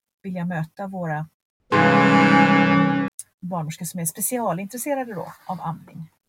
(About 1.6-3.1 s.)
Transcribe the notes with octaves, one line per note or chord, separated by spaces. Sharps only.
C2 G#2 E3 C#4 G#4 C6